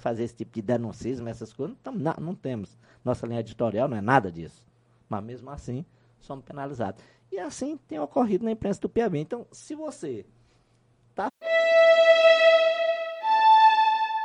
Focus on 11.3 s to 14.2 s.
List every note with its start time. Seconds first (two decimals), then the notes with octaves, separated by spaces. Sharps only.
11.46 E5
13.24 A5